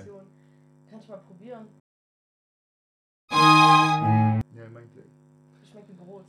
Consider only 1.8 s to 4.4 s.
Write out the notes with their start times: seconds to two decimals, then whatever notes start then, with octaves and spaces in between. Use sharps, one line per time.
3.33 D#3 G#5 C6 D#6
4.02 A2 G#5